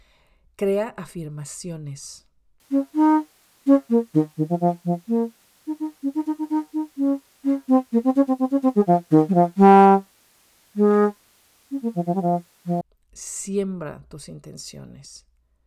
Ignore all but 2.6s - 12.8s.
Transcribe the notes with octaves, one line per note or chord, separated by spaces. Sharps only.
C#4
D#4
C#4
A#3
D#3
D#3
F3
F3
F3
A#3
D#4
D#4
C#4
D#4
D#4
D#4
D#4
D#4
C#4
C#4
C4
A#3
C4
C#4
C4
C4
C#4
C4
G#3
F3
D#3
G3
F3
G3
G#3
C#4
A#3
F3
F3
G3
F3
F3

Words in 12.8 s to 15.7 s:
Siembra tus intenciones.